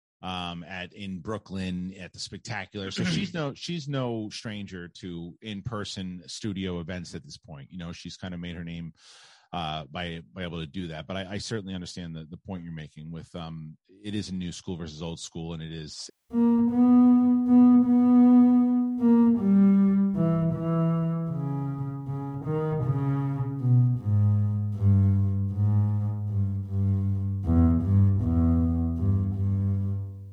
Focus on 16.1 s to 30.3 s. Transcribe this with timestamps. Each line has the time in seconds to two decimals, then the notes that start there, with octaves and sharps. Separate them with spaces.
16.32 A#3
16.71 B3
17.47 B3
17.86 B3
19.00 A#3
19.39 G3
20.16 E3
20.54 E3
21.31 C#3
22.08 C#3
22.45 D#3
22.84 C#3
23.61 B2
23.99 G#2
24.75 G2
25.52 G#2
26.29 G2
26.67 G2
27.44 E2
27.82 G2
28.21 E2
28.98 G2
29.35 G2